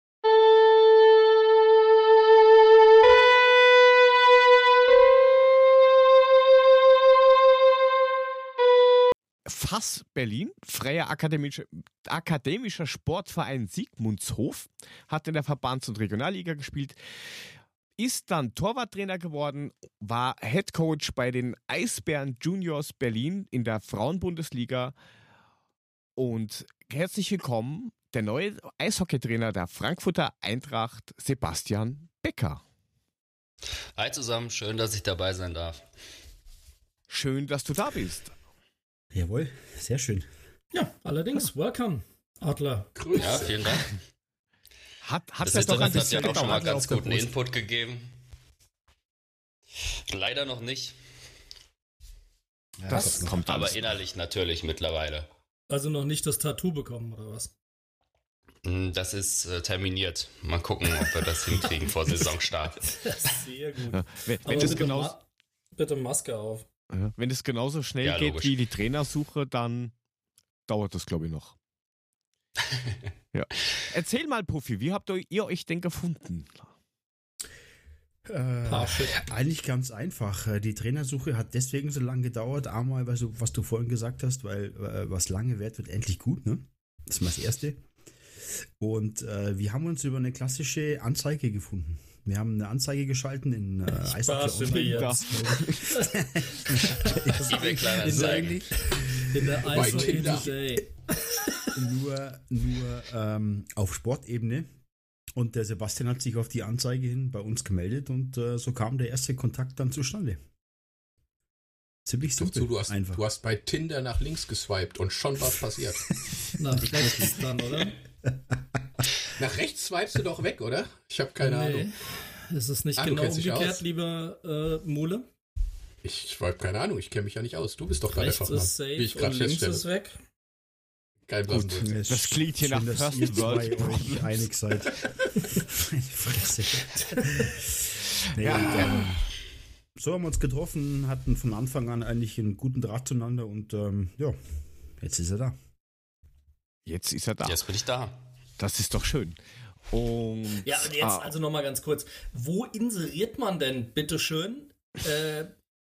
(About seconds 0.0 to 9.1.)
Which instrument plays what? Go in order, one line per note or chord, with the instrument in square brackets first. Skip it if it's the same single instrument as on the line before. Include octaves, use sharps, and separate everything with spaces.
[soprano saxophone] A4
B4
C5
B4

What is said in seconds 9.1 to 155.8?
FAS Berlin, Freier Akademischer, Akademischer Sportverein Siegmundshof, hat in der Verbands- und Regionalliga gespielt, ist dann Torwarttrainer geworden, war Head Coach bei den Eisbären Juniors Berlin in der Frauenbundesliga und herzlich willkommen der neue Eishockeytrainer der Frankfurter Eintracht, Sebastian Becker. Hi zusammen, schön, dass ich dabei sein darf. Schön, dass du da bist. Jawohl, sehr schön. Ja, allerdings, welcome, Adler. Grüß. Ja, vielen Dank. Hat, hat das das doch ein Internet hat ja bisschen auch schon mal ganz guten Input gegeben. Leider noch nicht, Das kommt aber alles. innerlich natürlich mittlerweile. Also noch nicht das Tattoo bekommen, oder was? Hm, Das ist äh, terminiert. Mal gucken, ob wir das hinkriegen vor Saisonstart. Sehr gut. Ja, wenn, Aber wenn, es bitte, genau, Ma bitte Maske auf. ja, wenn es genauso schnell Ja, geht logisch. wie die Trainersuche, dann dauert das, glaube ich, noch. ja. Erzähl mal, Puffy, wie habt ihr euch denn gefunden? Äh, shit. eigentlich ganz einfach. Äh, Die Trainersuche hat deswegen so lange gedauert. Einmal, du, was du vorhin gesagt hast, weil äh, was lange währt, wird endlich gut. Ne? Das ist mal das Erste. Und äh, wir haben uns über eine klassische Anzeige gefunden. Wir haben eine Anzeige geschalten in äh, Eishockey Online. jetzt. Kleinanzeigen. eigentlich In der Eishockey. Today. nur, nur ähm, auf Sportebene. Und der Sebastian hat sich auf die Anzeige hin bei uns gemeldet und äh, so kam der erste Kontakt dann zustande. Ziemlich Doch simpel. zu, du, hast, einfach. du hast bei Tinder nach links geswiped und schon was passiert. Na, rechts dann, oder? nach rechts swipest du doch weg, oder? Ich habe keine Ahnung. Ist es nicht Ah, genau umgekehrt, lieber äh, Mule? Ich habe keine Ahnung, ich kenne mich ja nicht aus. Du bist doch gerade Rechts einfach ist mal, wie safe ich gerade und links feststelle. ist weg. Kein Gut, es Das klingt hier nach dass First ihr World zwei euch Problems. einig seid. Meine Fresse. nee, Ja. So haben wir uns getroffen, hatten von Anfang an eigentlich einen guten Draht zueinander und ähm, ja, jetzt ist er da. Jetzt ist er da. Jetzt bin ich da. Das ist doch schön. Und Ja, und jetzt ah, also nochmal ganz kurz. Wo inseriert man denn, bitteschön, äh,